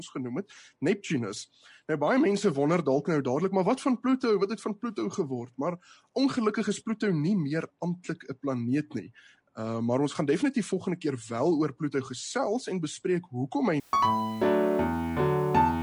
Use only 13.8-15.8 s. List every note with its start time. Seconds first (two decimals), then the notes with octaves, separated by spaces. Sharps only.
13.93 C#6
14.02 A2 B5
14.41 F#3 A3 D4
14.79 E2
15.17 D3 F#3
15.54 E2 A5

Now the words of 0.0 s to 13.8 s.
ons genoem het, Neptunus. Nou baie mense wonder dalk nou dadelik, maar wat van Pluto? Wat het van Pluto geword? Maar ongelukkig is Pluto nie meer amptelik 'n planeet nie. Uh, maar ons gaan definitief volgende keer wel oor Pluto gesels en bespreek hoekom hy